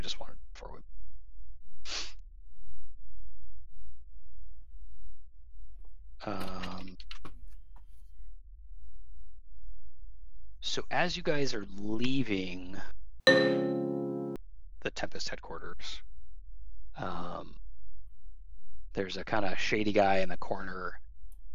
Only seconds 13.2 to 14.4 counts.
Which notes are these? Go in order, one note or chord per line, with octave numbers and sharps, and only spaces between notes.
C#3 F3 G#3 C4 C5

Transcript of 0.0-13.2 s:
I just wanted before we. Um. So as you guys are leaving